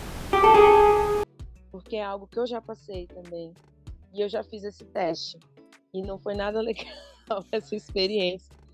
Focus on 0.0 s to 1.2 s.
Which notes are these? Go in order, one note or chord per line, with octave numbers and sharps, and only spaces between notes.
G4
A4
G#4